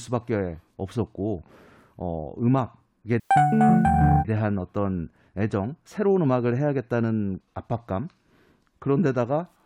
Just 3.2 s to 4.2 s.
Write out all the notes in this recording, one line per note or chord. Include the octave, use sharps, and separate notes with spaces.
G5
D3 F#5
A3
F#5
F3
D#2 G5
D3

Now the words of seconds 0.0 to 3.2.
수밖에 없었고 어 음악에